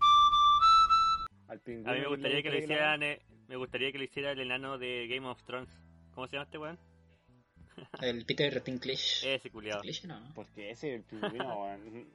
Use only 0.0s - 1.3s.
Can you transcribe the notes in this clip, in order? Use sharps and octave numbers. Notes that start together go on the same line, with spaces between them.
D6
D6
E6
E6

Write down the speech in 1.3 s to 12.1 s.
al pingüino. A mí me ¿quién gustaría que le haga? hicieran, eh, me gustaría que le hiciera el enano de Game of Thrones. ¿Cómo se llama este weón? El Peter Dinklage. Ese culiado. No. Porque ese el pingüino, weón.